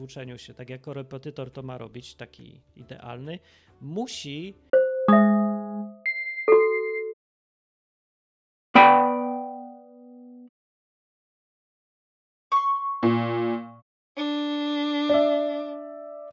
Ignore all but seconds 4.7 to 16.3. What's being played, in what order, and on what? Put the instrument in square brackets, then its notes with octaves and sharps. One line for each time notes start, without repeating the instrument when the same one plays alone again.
[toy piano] C5
[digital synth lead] G#3 [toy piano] E5 D#6
[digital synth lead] C7
[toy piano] F#4 A4
[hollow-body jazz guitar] B3 D5 G5 B5
[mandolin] C6 C#6
[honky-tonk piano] A#2
[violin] D4
[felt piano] D5 E5